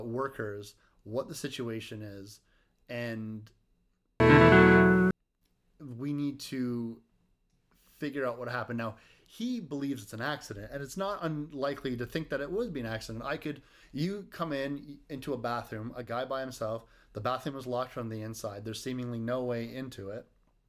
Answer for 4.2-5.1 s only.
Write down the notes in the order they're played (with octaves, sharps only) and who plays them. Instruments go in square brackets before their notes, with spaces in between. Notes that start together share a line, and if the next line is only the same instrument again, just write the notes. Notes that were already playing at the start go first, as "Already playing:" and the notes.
Already playing: [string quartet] E2 B2 A3 E4
[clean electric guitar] D3
E3
F#3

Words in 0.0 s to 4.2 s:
workers what the situation is and